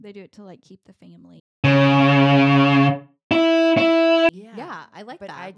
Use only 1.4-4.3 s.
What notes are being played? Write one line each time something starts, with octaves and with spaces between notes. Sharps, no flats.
C#3
E4
E4